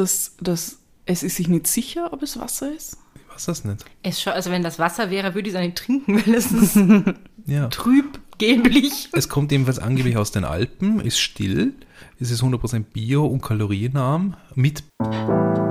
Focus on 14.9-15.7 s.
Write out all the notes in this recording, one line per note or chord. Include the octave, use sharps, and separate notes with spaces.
A2
E3 G3 B3 E4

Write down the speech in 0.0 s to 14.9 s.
das, das, es ist sich nicht sicher, ob es Wasser ist? ich weiß das nicht. Es scha- also wenn das Wasser wäre, würde ich es auch nicht trinken, weil es ist Ja. trüb, gelblich. Es kommt ebenfalls angeblich aus den Alpen, ist still, es ist 100% bio und kalorienarm mit